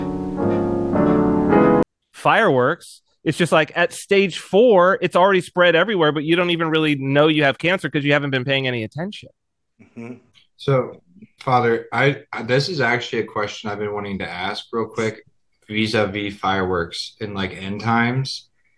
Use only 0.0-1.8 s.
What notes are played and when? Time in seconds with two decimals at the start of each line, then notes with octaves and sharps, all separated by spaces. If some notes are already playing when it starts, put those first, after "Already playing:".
Already playing: F#2 D3 F#3
0.37 G#2 F3 A#3 C#4
0.93 F2 D3 F#3 A3 D4
1.49 C#2 C#3 E3 G#3 B3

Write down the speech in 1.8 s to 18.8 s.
fireworks it's just like at stage four, it's already spread everywhere, but you don't even really know you have cancer because you haven't been paying any attention. Mm-hmm. So Father, I, I this is actually a question I've been wanting to ask real quick vis-a-vis fireworks in like end times.